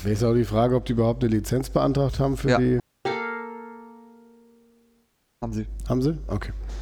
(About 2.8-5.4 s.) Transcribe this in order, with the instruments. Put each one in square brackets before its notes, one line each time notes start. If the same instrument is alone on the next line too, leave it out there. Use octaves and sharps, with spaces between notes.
[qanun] A#3 A4 F5 [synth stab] G4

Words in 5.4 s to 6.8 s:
haben sie. Haben sie? Okay.